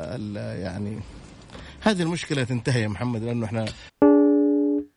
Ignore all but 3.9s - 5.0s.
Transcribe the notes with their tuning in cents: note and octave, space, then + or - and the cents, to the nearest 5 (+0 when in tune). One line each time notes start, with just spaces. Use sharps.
D4 -20 G#4 +0